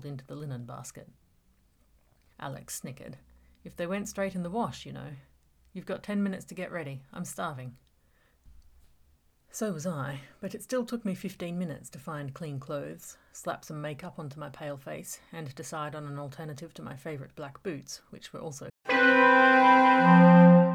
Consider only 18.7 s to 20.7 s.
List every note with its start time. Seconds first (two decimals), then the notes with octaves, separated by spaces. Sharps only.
18.89 C4 B4
19.97 F3